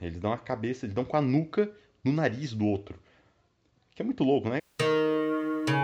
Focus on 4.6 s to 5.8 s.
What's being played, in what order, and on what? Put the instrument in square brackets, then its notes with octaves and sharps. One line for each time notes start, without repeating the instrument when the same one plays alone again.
[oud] D#3
C#3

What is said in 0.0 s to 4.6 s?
Eles dão a cabeça, eles dão com a nuca no nariz do outro. Que é muito louco, né?